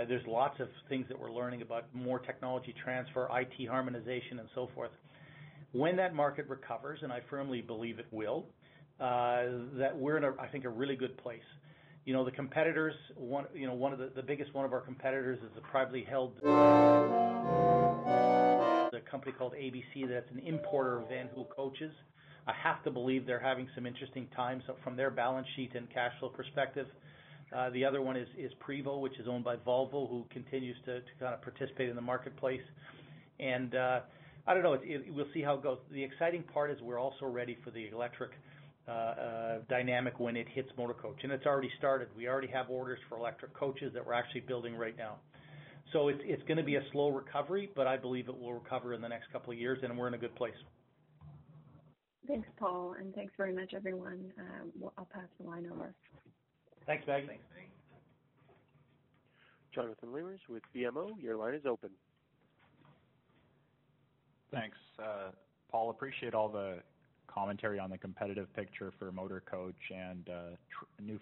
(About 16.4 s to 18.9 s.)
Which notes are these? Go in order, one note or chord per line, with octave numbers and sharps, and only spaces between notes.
A#2 F#3 D4 A4 C5
F#3 A#3
D#2 C#3 E3 F3 F4
B2 F#3 B3 D4 F#5
E4 F4 A#4 C5 D5 D#5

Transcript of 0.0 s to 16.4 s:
there's lots of things that we're learning about more technology transfer, IT harmonization, and so forth. When that market recovers, and I firmly believe it will, uh, that we're in, a, I think, a really good place. You know, the competitors, one, you know, one of the, the biggest one of our competitors is a privately held